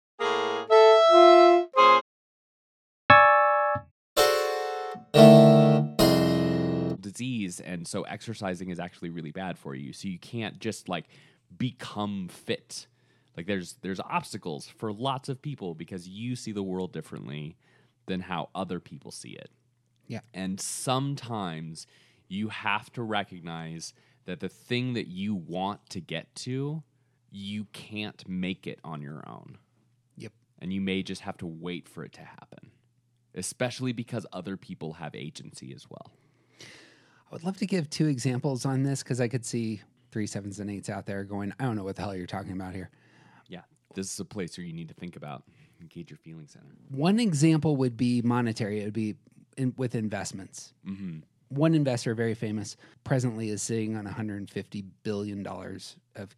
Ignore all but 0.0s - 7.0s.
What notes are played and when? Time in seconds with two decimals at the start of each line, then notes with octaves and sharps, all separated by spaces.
0.20 A2 A#3 G#4
0.70 A4 E5
1.11 F4
1.76 A#2 C#4 G#4 C5
3.10 D5 G#5 C#6 E6 G#6 A6
4.17 F#4 G#4 A4 C5 D5
5.14 D3 D#3 A3 E4
5.99 C2 F2 G#4 D#5 C6 D#6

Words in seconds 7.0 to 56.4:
disease, and so exercising is actually really bad for you. So you can't just like become fit. Like there's there's obstacles for lots of people because you see the world differently than how other people see it. Yeah. And sometimes you have to recognize that the thing that you want to get to, you can't make it on your own. And you may just have to wait for it to happen, especially because other people have agency as well. I would love to give two examples on this because I could see three sevens and eights out there going, I don't know what the hell you're talking about here. Yeah. This is a place where you need to think about engage your feeling center. One example would be monetary. It would be in, with investments. Mm-hmm. One investor, very famous, presently is sitting on 150 billion dollars of